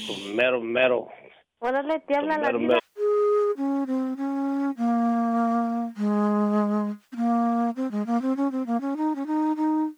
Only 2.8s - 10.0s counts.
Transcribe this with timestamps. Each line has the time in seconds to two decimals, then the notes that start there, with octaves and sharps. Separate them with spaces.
2.97 G#4
3.57 C#4
3.87 C4
4.17 C#4
4.77 A#3
5.97 G#3
7.12 C4
7.16 A#3
7.76 C4
7.91 G#3
8.07 A#3
8.22 C4
8.37 C#4
8.52 C4
8.66 A#3
8.81 C#4
8.97 D#4
9.15 C#4
9.26 D#4
9.56 D#4